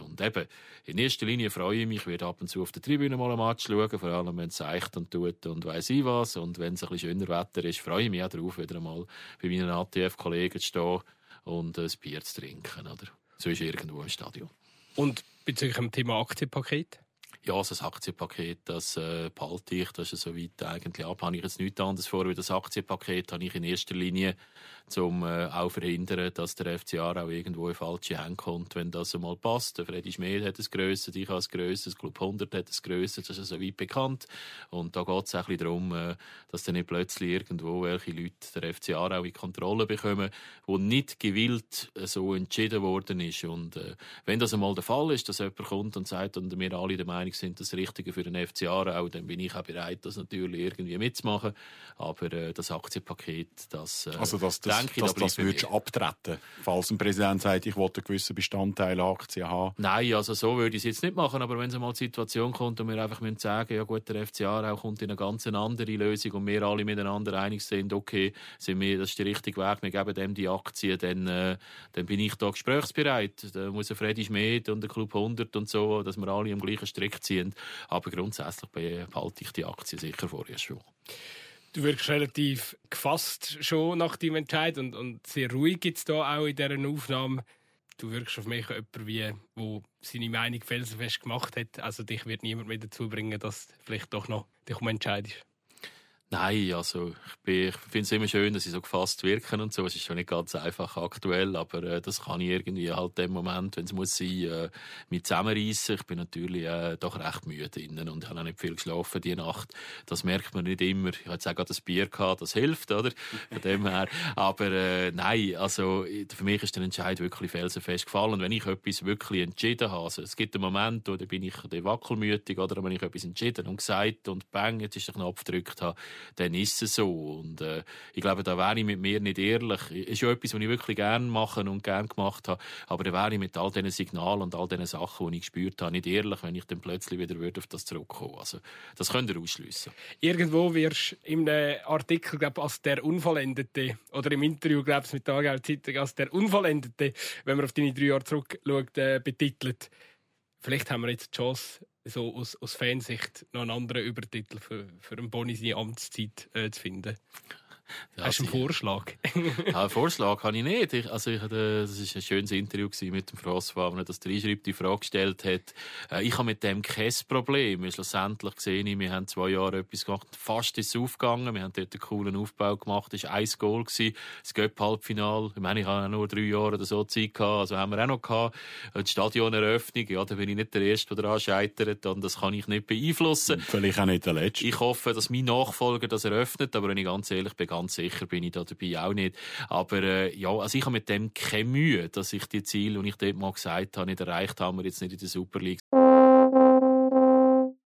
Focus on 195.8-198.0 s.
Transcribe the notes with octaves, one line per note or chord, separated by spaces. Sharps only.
C4
C4
C4
C4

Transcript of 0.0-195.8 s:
Und eben, in erster Linie freue ich mich, ich werde ab und zu auf der Tribüne mal ein Match schauen, vor allem wenn es seicht und tut und weiss ich was. Und wenn es ein bisschen schöner Wetter ist, freue ich mich auch darauf, wieder einmal bei meinen ATF-Kollegen zu stehen und ein Bier zu trinken, oder? So ist irgendwo im Stadion. Und bezüglich dem Thema Aktienpaket? Ja, also das Aktienpaket, das äh, behalte ich, das ist so weit eigentlich ab. Habe ich jetzt nichts anderes vor, wie das Aktienpaket habe ich in erster Linie um äh, auch verhindern, dass der FCA auch irgendwo in falsche Hände kommt, wenn das einmal passt. Der Freddy Schmid hat es grösser, ich habe es grösser, das Club 100 hat es grösser, das ist so weit bekannt. Und da geht es ein bisschen darum, äh, dass dann nicht plötzlich irgendwo welche Leute der FCA auch in Kontrolle bekommen, wo nicht gewillt äh, so entschieden worden ist. Und äh, wenn das einmal der Fall ist, dass jemand kommt und sagt, und wir alle der Meinung sind, das Richtige für den FCA auch, dann bin ich auch bereit, das natürlich irgendwie mitzumachen. Aber äh, das Aktienpaket, das, äh, also das, das denke dass, dass das würdest abtreten, falls ein Präsident sagt, ich wollte einen gewissen Bestandteil Aktien haben? Nein, also so würde ich es jetzt nicht machen, aber wenn es mal die Situation kommt und wir einfach müssen sagen, ja gut, der FCA auch kommt in eine ganz andere Lösung und wir alle miteinander einig sind, okay, sind wir, das ist der richtige Weg, wir geben dem die Aktien, dann, äh, dann bin ich da gesprächsbereit. Da muss ein Freddy Schmidt und der Club 100 und so, dass wir alle am gleichen Strick ziehen. Aber grundsätzlich behalte ich die Aktien sicher vorher schon du wirkst relativ gefasst schon nach deinem Entscheid und, und sehr ruhig jetzt da auch in dieser Aufnahme. Du wirkst auf mich jemand wie, wo seine Meinung felsenfest gemacht hat. Also dich wird niemand mehr dazu bringen, dass vielleicht doch noch dich um entscheidest. Nein, also ich, ich finde es immer schön, dass sie so gefasst wirken und so. Es ist schon nicht ganz einfach aktuell, aber äh, das kann ich irgendwie halt im Moment, wenn es muss sein, äh, mit zusammenreissen. Ich bin natürlich äh, doch recht müde innen und habe auch nicht viel geschlafen die Nacht. Das merkt man nicht immer. Ich hatte auch gerade ein Bier gehabt, das hilft, oder? Von dem her. Aber äh, nein, also für mich ist der Entscheid wirklich felsenfest gefallen. Wenn ich etwas wirklich entschieden habe, also es gibt einen Moment, wo da bin ich wackelmütig, oder wenn ich etwas entschieden und gesagt und bang, jetzt ist der Knopf gedrückt habe, dann ist es so. Und äh, ich glaube, da wäre ich mit mir nicht ehrlich. Ist ja etwas, was ich wirklich gerne machen und gerne gemacht habe. Aber da wäre ich mit all diesen Signalen und all diesen Sachen, die ich gespürt habe, nicht ehrlich, wenn ich dann plötzlich wieder würde auf das zurückkommen. Also das könnt ihr ausschliessen. Irgendwo wirst du in einem Artikel, glaube als der Unvollendete, oder im Interview, glaube ich, mit der Zeitung als der Unvollendete, wenn man auf deine drei Jahre zurückschaut, äh, betitelt. Vielleicht haben wir jetzt die Chance, so aus, aus Fansicht noch einen anderen Übertitel für, für einen Boni seine Amtszeit äh, zu finden. Ja, Hast du einen Vorschlag? ja, einen Vorschlag habe ich nicht. Ich, also ich hatte, das war ein schönes Interview mit dem François, wo er das reinschreibt, die Frage gestellt hat. Äh, ich habe mit dem kein Problem. Wir schlussendlich gesehen, wir haben zwei Jahre etwas gemacht, fast ist es aufgegangen. Wir haben dort einen coolen Aufbau gemacht. Es war ein Goal gewesen, das Göpp-Halbfinal. Ich meine, ich habe nur drei Jahre oder so Zeit gehabt, also haben wir auch noch gehabt. Die Stadioneröffnung, ja, da bin ich nicht der Erste, der daran scheitert und das kann ich nicht beeinflussen. Vielleicht auch nicht der Letzte. Ich hoffe, dass mein Nachfolger das eröffnet, aber wenn ich ganz ehrlich bin, ganz sicher bin ich da dabei auch nicht. Aber äh, ja, also ich habe mit dem keine Mühe, dass ich die Ziele, die ich dort mal gesagt habe, nicht erreicht habe, wir jetzt nicht in der Super League